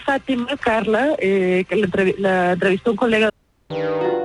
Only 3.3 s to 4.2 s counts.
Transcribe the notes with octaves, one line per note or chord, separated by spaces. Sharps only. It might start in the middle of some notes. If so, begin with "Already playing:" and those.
G2 D#3
F4 F#4